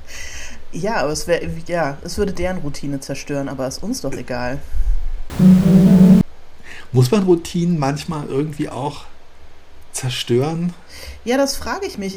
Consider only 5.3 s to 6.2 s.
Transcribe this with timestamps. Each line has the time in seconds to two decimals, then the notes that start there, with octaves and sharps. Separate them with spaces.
5.39 D#3 F#3
5.62 E3 G3
5.86 F#3 A3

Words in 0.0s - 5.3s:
Ja, aber es wäre, ja, es würde deren Routine zerstören, aber ist uns doch egal.